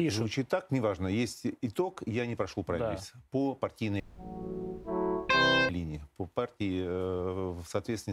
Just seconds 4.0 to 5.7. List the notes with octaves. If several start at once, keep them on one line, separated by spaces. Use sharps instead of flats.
A1 F#3
F#3 A3 E4
C3 E3 G3 C5